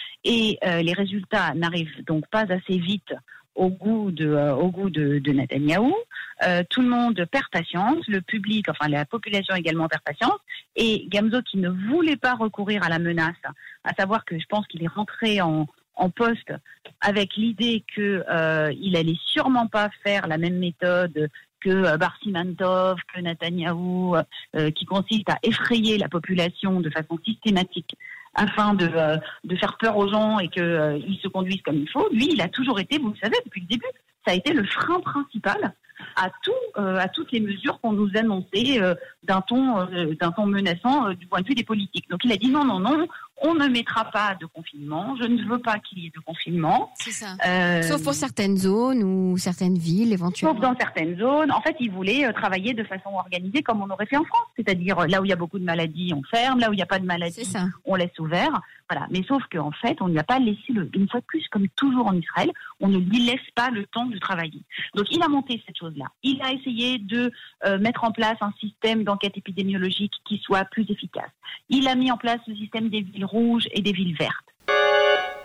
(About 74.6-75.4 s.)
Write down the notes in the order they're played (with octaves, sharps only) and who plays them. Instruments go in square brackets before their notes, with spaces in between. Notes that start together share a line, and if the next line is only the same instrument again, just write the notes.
[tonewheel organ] G#4 C#5 D5 F#5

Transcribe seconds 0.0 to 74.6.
Et les résultats n'arrivent donc pas assez vite au goût de, euh, au goût de, de. Euh, tout le monde perd patience, le public, enfin la population également perd patience. Et Gamzo qui ne voulait pas recourir à la menace, à savoir que je pense qu'il est rentré en, en poste avec l'idée que euh, il allait sûrement pas faire la même méthode que euh, Barsimantov, que Netanyahou, euh, qui consiste à effrayer la population de façon systématique afin de, euh, de faire peur aux gens et qu'ils euh, se conduisent comme il faut. Lui, il a toujours été, vous le savez, depuis le début, ça a été le frein principal à tout, euh, à toutes les mesures qu'on nous annonçait d'un ton, d'un ton menaçant du point de vue des politiques. Donc il a dit non, non, non, on ne mettra pas de confinement. Je ne veux pas qu'il y ait de confinement. C'est ça. Euh, Sauf pour certaines zones ou certaines villes éventuellement. Sauf dans certaines zones. En fait, ils voulaient euh, travailler de façon organisée comme on aurait fait en France. C'est-à-dire euh, là où il y a beaucoup de maladies, on ferme. Là où il n'y a pas de maladies, on laisse ouvert. Voilà. Mais sauf qu'en fait, on ne lui a pas laissé le, une fois de plus, comme toujours en Israël, on ne lui laisse pas le temps de travailler. Donc il a monté cette chose-là. Il a essayé de mettre en place un système d'enquête épidémiologique qui soit plus efficace. Il a mis en place le système des villes rouges et des villes vertes.